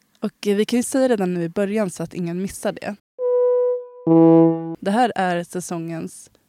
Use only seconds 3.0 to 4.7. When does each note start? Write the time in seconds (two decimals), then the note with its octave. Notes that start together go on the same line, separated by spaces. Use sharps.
3.20 B4
4.07 E3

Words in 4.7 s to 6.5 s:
Det här är säsongens